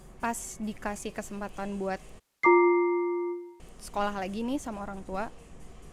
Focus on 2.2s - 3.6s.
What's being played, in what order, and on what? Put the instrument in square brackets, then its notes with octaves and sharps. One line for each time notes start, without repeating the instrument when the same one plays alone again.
[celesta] F4 A#5 D6 C7